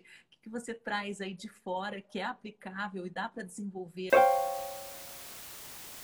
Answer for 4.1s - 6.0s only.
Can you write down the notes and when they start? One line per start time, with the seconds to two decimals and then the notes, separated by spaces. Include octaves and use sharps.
4.13 C5 C#5 D#5 F5 G5